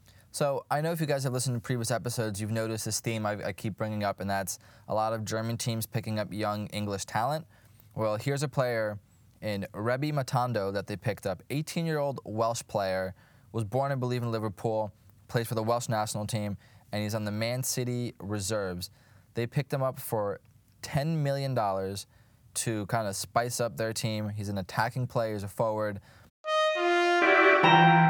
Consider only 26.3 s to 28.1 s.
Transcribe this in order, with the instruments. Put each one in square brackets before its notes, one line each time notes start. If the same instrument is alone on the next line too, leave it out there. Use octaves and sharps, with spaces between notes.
[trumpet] D#5
F4
[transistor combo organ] E4 G4 D5 [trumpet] F#4
[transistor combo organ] E3 [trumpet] F4 [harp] G5 A#5 E7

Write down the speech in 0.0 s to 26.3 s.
So I know if you guys have listened to previous episodes, you've noticed this theme I, I, keep bringing up, and that's a lot of German teams picking up young English talent. Well, here's a player in Rabbi Matondo that they picked up. 18-year-old Welsh player, was born, I believe, in Liverpool, plays for the Welsh national team, and he's on the Man City reserves. They picked him up for $10 million to kind of spice up their team. He's an attacking player, he's a forward